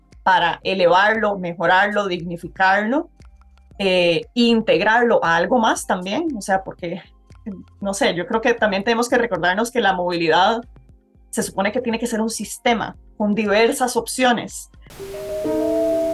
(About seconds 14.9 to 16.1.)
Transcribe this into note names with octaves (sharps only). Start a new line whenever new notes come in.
G4
D#5
D#5
D#4 A4
E5
E5
G4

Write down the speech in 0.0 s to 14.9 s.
para elevarlo, mejorarlo, dignificarlo, integrarlo a algo más también, o sea, porque, no sé, yo creo que también tenemos que recordarnos que la movilidad se supone que tiene que ser un sistema con diversas opciones